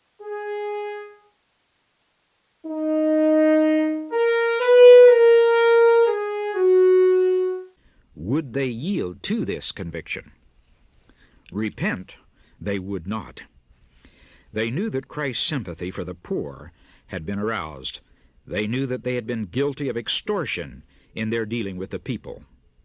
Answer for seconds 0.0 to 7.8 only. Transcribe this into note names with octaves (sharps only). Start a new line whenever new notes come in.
G#4
D#4
A#4
B4
A#4
G#4
F#4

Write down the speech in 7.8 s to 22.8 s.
Would they yield to this conviction? Repent they would not. They knew that Christ's sympathy for the poor had been aroused. They knew that they had been guilty of extortion in their dealing with the people.